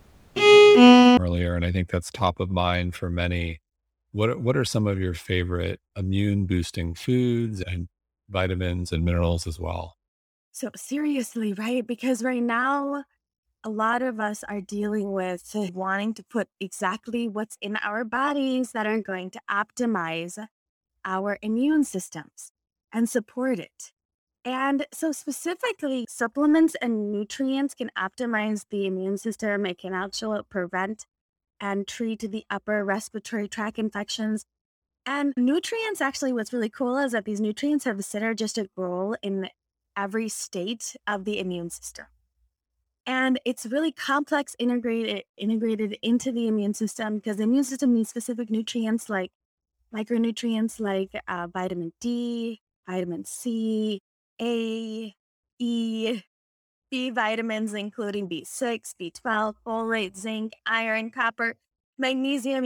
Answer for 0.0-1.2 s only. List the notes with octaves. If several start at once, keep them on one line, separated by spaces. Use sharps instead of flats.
G#4
B3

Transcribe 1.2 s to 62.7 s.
earlier, and I think that's top of mind for many. What what are some of your favorite immune boosting foods and vitamins and minerals as well? So seriously, right? Because right now a lot of us are dealing with wanting to put exactly what's in our bodies that are going to optimize our immune systems and support it. And so, specifically, supplements and nutrients can optimize the immune system. It can actually prevent and treat the upper respiratory tract infections. And nutrients, actually, what's really cool is that these nutrients have a synergistic role in every state of the immune system and it's really complex integrated integrated into the immune system because the immune system needs specific nutrients like micronutrients like uh, vitamin D, vitamin C, A, E, B vitamins including B6, B12, folate, zinc, iron, copper, magnesium,